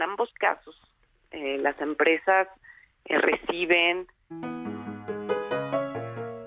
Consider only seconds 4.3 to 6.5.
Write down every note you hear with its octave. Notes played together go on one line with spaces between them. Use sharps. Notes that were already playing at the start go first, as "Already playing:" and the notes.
Already playing: E3
B3
G#2
G#2
G#3
G#3 G#4 B4
C#3 B4 D#5
C#4 C#5 E5
A#2
A#3